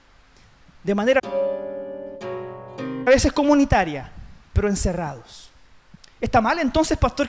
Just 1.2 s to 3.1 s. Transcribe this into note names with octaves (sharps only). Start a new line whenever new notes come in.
D#2 G3 G#3 C#4 D4
G2 B2 F#3 G#3
C3 D#3 C4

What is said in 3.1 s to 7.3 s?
a veces comunitaria, pero encerrados. ¿Está mal entonces, pastor,